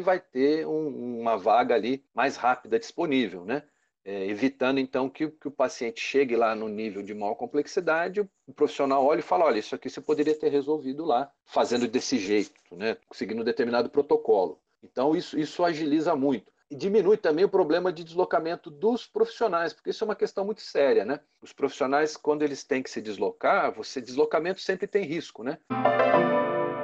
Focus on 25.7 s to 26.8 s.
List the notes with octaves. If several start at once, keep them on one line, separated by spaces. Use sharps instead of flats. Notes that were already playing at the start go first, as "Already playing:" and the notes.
Already playing: B2 A3 C4
D5 F5
C5 E5
D3 F3 B3 B4 D5